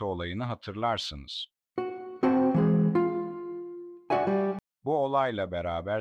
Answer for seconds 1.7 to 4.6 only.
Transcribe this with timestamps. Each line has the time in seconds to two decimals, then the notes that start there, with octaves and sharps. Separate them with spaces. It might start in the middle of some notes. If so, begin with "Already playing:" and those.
1.78 F#4
2.23 C4 F#4 C5 F#5 G5 A5
2.54 E3 G#3 G#4
2.95 F4
4.10 F#4 D5 E5 G#5
4.27 G3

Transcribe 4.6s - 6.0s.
Bu olayla beraber